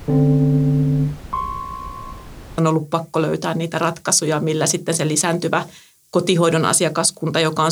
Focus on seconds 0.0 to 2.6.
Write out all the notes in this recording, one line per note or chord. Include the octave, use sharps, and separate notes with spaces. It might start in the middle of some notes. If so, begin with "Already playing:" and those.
D3 C4 C#4
A1 C6 C#6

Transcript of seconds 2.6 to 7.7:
on ollut pakko löytää niitä ratkaisuja, millä sitten se lisääntyvä kotihoidon asiakaskunta, joka on